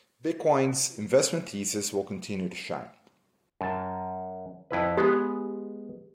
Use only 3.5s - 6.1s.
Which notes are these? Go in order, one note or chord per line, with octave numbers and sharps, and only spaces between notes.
F#2 A5
F2 E4 B4
G#3 B3 G4